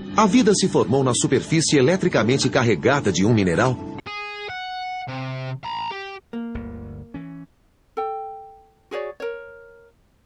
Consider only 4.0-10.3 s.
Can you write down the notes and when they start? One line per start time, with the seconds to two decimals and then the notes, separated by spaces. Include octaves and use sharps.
4.07 G#4
4.50 F#5
5.08 C3
5.64 A#5 B5
5.91 G4
6.33 A#3
6.54 G1 D2
7.14 E3 C#4
7.97 A4 G5
8.91 F#4 G#4 C#5 D5
9.20 A#4 C#5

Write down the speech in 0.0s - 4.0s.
A vida se formou na superfície eletricamente carregada de um mineral?